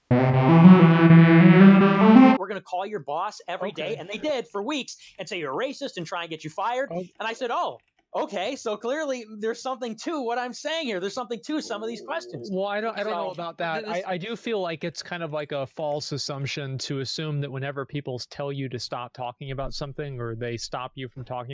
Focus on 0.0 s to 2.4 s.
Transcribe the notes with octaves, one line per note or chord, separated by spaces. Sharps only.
B2
C3
C3
E3
F#3
E3
E3
F#3
G3
G3
A3
C4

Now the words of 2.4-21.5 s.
We're going to call your boss every okay. day, And they did for weeks and say you're racist and try and get you fired. Oh. And I said, oh, okay, so clearly there's something to what I'm saying here. There's something to some of these questions. Well, I don't, I don't so, know about that. I, I do feel like it's kind of like a false assumption to assume that whenever people tell you to stop talking about something or they stop you from talking